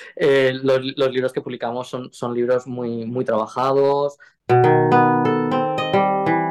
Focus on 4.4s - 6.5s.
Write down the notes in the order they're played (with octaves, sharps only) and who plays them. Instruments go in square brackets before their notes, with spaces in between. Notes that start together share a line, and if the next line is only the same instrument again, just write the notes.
[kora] B2
D#3
B3
A4
C4
D#5
G3
E3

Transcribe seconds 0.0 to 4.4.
eh, los, los, libros que publicamos son, son libros muy, muy trabajados,